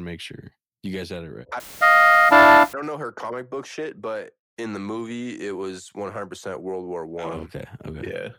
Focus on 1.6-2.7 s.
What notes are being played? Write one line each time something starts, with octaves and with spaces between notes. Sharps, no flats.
D#5 F5
D4 E4 F5 A5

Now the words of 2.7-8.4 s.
don't know her comic book shit, but in the movie, it was 100% World War Oh, One. okay, okay. Yeah,